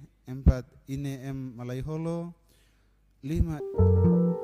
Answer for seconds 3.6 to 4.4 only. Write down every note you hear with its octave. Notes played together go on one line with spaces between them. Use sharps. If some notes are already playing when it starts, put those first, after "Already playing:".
Already playing: G4
A#4
F#2 A4
A#4
F3
B4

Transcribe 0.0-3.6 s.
empat Ine M. Malaiholo lima